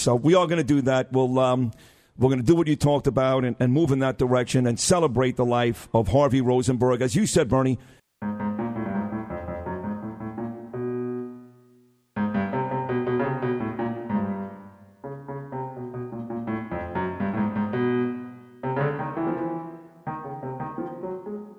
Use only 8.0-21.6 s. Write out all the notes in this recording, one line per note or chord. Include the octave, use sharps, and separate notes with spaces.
G#2
G#2
A#2
A2
G2
G#2
A2
F2
F2
F#2
G#2
A2
A2
A#2
B2
G#2
G2
C3
C3
B2
B2
C#3
C3
B2
A2
A#2
G#2
G2
C#3
C#3
C3
B2
B2
A#2
A#2
A2
F2
F#2
G2
A2
G#2
G#2
B2
C3
C#3
D3
D#3
E3
F3
E3
D#3
C#3
C3
D#3
F3
F#3
G#3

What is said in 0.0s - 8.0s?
So we are going to do that. We'll um, we're going to do what you talked about and, and move in that direction and celebrate the life of Harvey Rosenberg. As you said, Bernie,